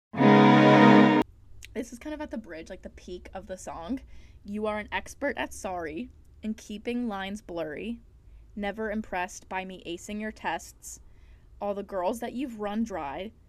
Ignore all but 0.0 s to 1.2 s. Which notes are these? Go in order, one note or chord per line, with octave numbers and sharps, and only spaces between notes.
C#3 G#3 B3 D#4 A#4